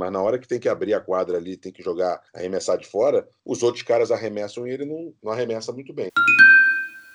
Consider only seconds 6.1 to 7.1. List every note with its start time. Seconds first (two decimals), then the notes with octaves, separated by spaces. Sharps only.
6.17 F6
6.28 D#7
6.39 G6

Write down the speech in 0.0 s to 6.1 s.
Mas na hora que tem que abrir a quadra ali, tem que jogar arremessar de fora, os outros caras arremessam e ele não, não arremessa muito bem.